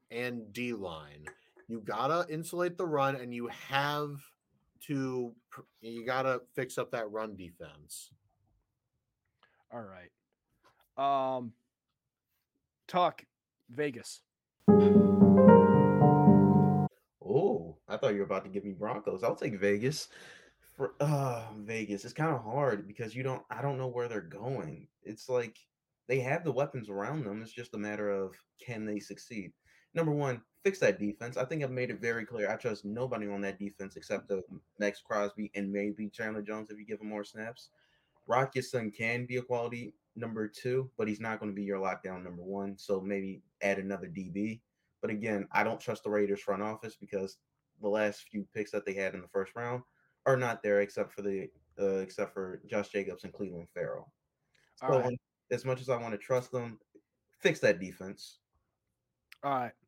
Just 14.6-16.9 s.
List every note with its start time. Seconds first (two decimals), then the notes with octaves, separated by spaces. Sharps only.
14.68 G2 G#4
14.95 G2
15.21 G2
15.37 C5
15.47 G2 A#4
15.74 D3
16.01 D3
16.27 G2
16.54 D3